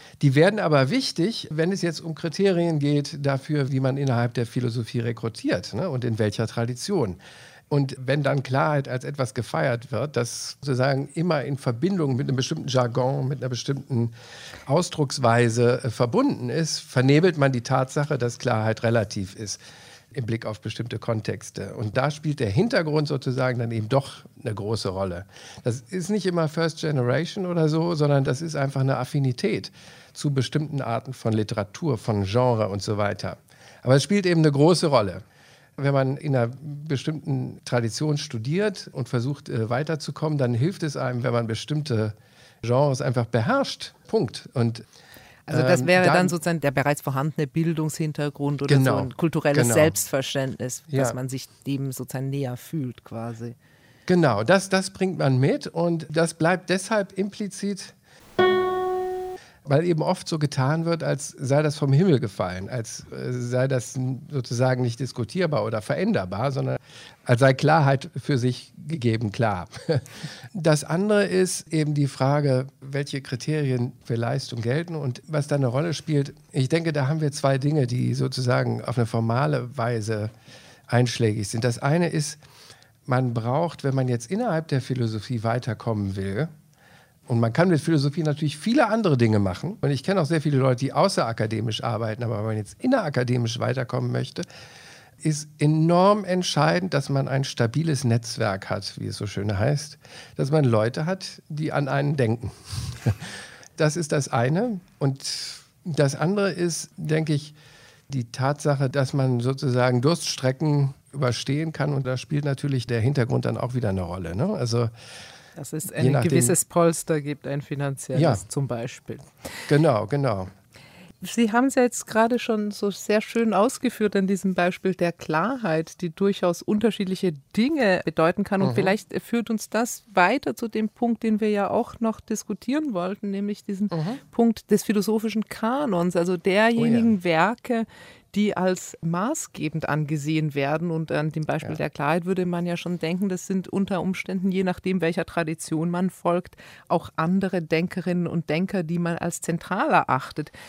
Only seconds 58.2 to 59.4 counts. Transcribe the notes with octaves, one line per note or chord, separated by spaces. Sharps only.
F#4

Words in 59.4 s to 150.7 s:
weil eben oft so getan wird, als sei das vom Himmel gefallen, als äh, sei das sozusagen nicht diskutierbar oder veränderbar, sondern als sei Klarheit für sich gegeben klar. Das andere ist eben die Frage, welche Kriterien für Leistung gelten und was da eine Rolle spielt. Ich denke, da haben wir zwei Dinge, die sozusagen auf eine formale Weise einschlägig sind. Das eine ist, man braucht, wenn man jetzt innerhalb der Philosophie weiterkommen will, und man kann mit Philosophie natürlich viele andere Dinge machen. Und ich kenne auch sehr viele Leute, die außerakademisch arbeiten. Aber wenn man jetzt innerakademisch weiterkommen möchte, ist enorm entscheidend, dass man ein stabiles Netzwerk hat, wie es so schön heißt. Dass man Leute hat, die an einen denken. Das ist das eine. Und das andere ist, denke ich, die Tatsache, dass man sozusagen Durststrecken überstehen kann. Und da spielt natürlich der Hintergrund dann auch wieder eine Rolle. Ne? Also dass es ein gewisses Polster gibt, ein finanzielles ja. zum Beispiel. Genau, genau. Sie haben es ja jetzt gerade schon so sehr schön ausgeführt an diesem Beispiel der Klarheit, die durchaus unterschiedliche Dinge bedeuten kann. Und mhm. vielleicht führt uns das weiter zu dem Punkt, den wir ja auch noch diskutieren wollten, nämlich diesen mhm. Punkt des philosophischen Kanons, also derjenigen oh ja. Werke, die als maßgebend angesehen werden. Und an dem Beispiel ja. der Klarheit würde man ja schon denken, das sind unter Umständen, je nachdem, welcher Tradition man folgt, auch andere Denkerinnen und Denker, die man als zentral erachtet.